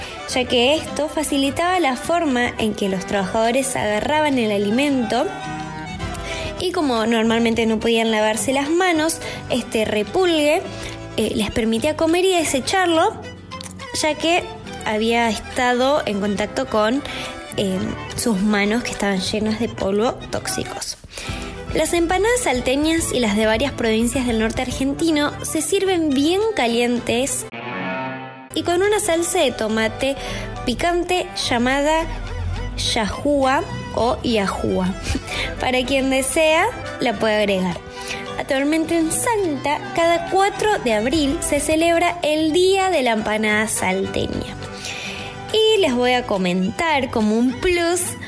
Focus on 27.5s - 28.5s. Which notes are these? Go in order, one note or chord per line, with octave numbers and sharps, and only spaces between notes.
A#2
B2
F#2
C3